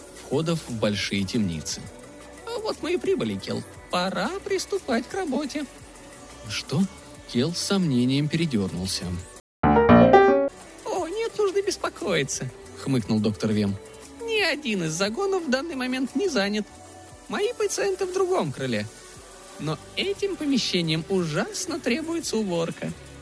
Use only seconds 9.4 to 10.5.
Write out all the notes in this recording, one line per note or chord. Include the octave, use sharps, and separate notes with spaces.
D2
A#4
A#1
C4
G4
C#4